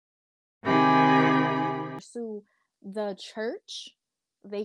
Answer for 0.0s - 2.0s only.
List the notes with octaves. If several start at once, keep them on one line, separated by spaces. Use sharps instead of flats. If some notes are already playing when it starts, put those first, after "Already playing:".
C3 D#3 G4 G#4 B5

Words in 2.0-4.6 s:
sue the church they